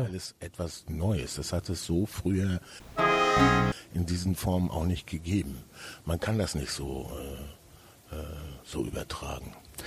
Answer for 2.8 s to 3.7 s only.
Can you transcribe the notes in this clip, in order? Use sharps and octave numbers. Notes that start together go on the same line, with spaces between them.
D3 F3 C4 E4 G#4 D#5
B1 C#4 F#5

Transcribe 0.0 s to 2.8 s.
ist alles etwas Neues. Das hat es so früher